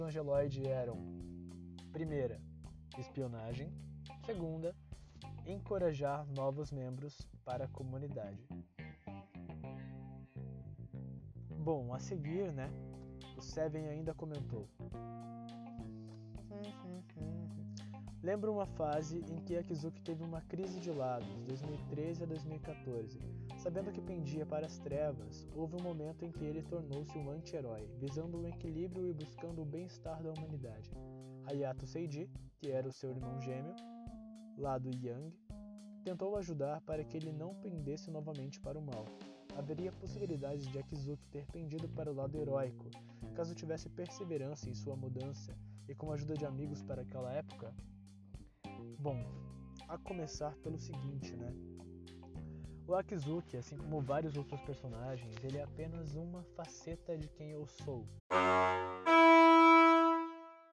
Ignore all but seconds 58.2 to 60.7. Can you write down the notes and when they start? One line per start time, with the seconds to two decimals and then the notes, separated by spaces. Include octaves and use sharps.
58.31 F#2
59.07 E4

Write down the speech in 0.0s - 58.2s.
Angeloid eram: primeira, espionagem; segunda, encorajar novos membros para a comunidade. Bom, a seguir, né? O Seven ainda comentou. Lembro uma fase em que Akizuki teve uma crise de lados, 2013 a 2014. Sabendo que pendia para as trevas, houve um momento em que ele tornou-se um anti-herói, visando o equilíbrio e buscando o bem-estar da humanidade. Hayato Seiji, que era o seu irmão gêmeo, lado Yang, tentou ajudar para que ele não pendesse novamente para o mal. Haveria possibilidades de Akizuki ter pendido para o lado heróico, caso tivesse perseverança em sua mudança, e com a ajuda de amigos para aquela época, Bom, a começar pelo seguinte, né? O Akizuki, assim como vários outros personagens, ele é apenas uma faceta de quem eu sou.